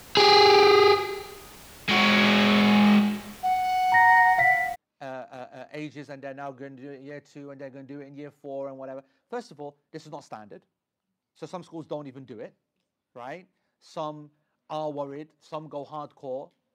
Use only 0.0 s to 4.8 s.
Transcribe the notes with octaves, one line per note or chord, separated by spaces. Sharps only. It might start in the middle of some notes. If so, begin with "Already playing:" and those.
G4 G#4
G#3 F#4
F#5
A#5 A#6
F5 B6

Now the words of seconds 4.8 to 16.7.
uh, uh, uh, ages and they're now going to do it in year two and they're going to do it in year four and whatever. First of all, this is not standard. So some schools don't even do it, right? Some are worried, some go hardcore,